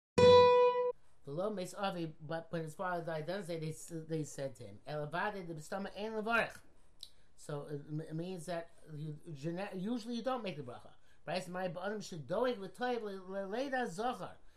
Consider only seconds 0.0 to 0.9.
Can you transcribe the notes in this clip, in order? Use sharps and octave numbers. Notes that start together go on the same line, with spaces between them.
B4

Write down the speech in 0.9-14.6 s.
the low makes avi, but when his father died, then they they said to him, "Elavade the stomach and levarich." So it means that you, usually you don't make the bracha. Bryce my bottom should doeg with toiv leida zochar,